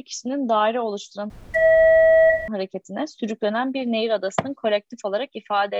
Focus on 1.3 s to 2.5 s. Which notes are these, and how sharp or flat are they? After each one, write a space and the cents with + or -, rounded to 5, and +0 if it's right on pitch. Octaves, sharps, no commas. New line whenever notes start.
E5 -35